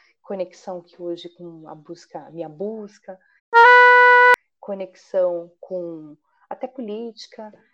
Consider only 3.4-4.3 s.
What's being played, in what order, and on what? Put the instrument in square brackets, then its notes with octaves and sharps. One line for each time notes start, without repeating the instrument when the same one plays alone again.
[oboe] A#4
B4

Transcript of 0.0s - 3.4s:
conexão que hoje com a busca, minha busca,